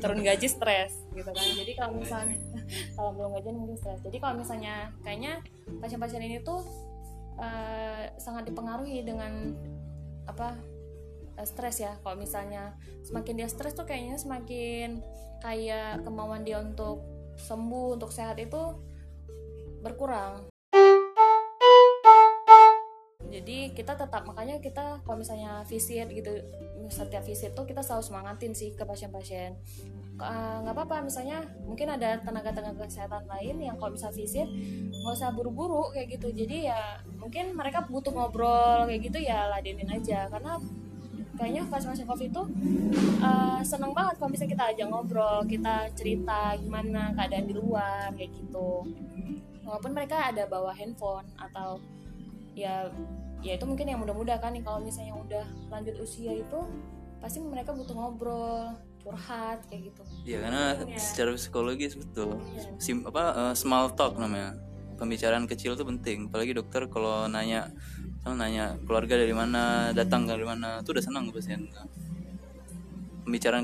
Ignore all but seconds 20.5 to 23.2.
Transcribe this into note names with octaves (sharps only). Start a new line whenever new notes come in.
G4
A4
B4
A4
A4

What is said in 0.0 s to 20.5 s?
turun gaji stres gitu kan. Jadi kalau misalnya kalau belum gajian mungkin stres. Jadi kalau misalnya kayaknya pasien-pasien ini tuh uh, sangat dipengaruhi dengan apa uh, stres ya. Kalau misalnya semakin dia stres tuh kayaknya semakin kayak kemauan dia untuk sembuh untuk sehat itu berkurang.